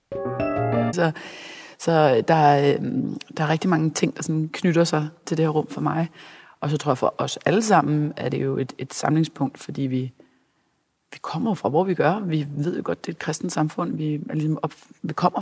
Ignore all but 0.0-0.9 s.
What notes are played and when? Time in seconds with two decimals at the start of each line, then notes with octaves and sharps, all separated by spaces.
0.12 G4 C#5
0.25 B2
0.40 D4 D#5 E5 E7
0.56 A#2 G#4 F5
0.72 A#3 D5